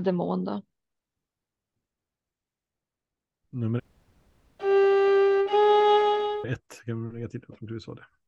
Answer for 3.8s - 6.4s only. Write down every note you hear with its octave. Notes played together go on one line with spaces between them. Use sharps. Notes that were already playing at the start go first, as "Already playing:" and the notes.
G4
G#4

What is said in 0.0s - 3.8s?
demon då. Nummer